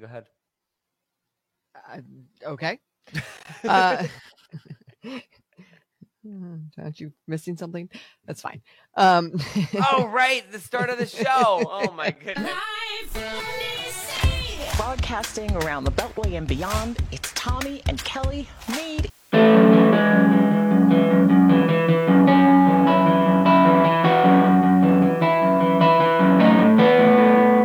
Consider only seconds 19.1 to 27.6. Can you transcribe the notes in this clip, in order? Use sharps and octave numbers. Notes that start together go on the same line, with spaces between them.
E3 A3
F#2
E3
E3 G#3
F#2
E3
E3
F#2
E3
F#2
F#2
E3
E3
E3
F#2
F#2 C#4
F#2
E3
F#2 E4
E3
F#2
F#2 E4
E3
E3
E3 F#4
F#2
F#2
F#2
E3
E3
E3 E4
F#2
E3
E3 E4
E3
F#2
A2 D#4
A2
E3 B3
A2
A2
A2